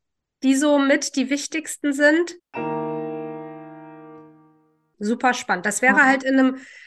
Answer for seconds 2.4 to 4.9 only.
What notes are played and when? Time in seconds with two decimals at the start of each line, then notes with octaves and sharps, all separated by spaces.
2.54 D#3 A#3 E4 A#5 D7 E7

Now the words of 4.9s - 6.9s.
Super spannend. Das wäre ja. halt in einem